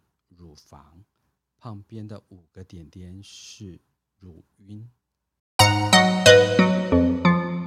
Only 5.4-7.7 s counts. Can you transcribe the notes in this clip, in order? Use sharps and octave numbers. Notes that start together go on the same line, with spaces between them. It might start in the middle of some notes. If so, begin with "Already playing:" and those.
G#2 F#5 A#5
F#3 D#5 F#5
G#2 B4 D#5
F#3
F2
F3